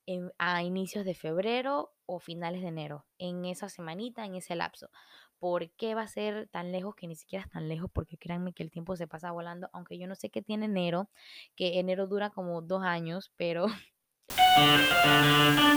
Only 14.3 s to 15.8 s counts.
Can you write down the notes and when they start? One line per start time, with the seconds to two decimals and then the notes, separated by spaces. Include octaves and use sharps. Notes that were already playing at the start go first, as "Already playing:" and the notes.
14.39 F#5
14.57 D3
14.76 C5
14.91 F5
15.04 D3
15.23 D3
15.58 D4